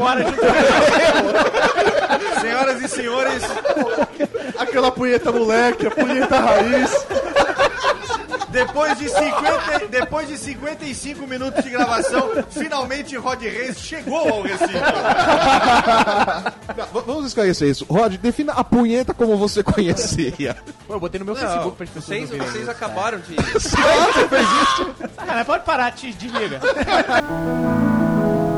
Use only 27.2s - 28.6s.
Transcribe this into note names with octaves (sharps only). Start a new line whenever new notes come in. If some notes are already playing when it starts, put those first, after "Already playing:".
Already playing: D4
E3
B3
A2
D4
E3
G#3
C#3